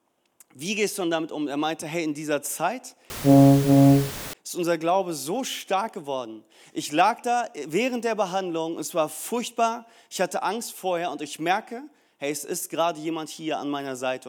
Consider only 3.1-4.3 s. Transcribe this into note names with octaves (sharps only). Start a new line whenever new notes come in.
C#3
C#3